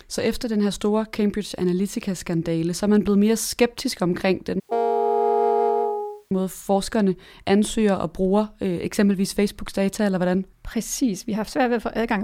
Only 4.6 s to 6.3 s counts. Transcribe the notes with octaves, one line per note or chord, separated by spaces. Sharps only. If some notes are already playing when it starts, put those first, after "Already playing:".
A#3 G#4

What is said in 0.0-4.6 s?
Så efter den her store Cambridge Analytica-skandale, så er man blevet mere skeptisk omkring den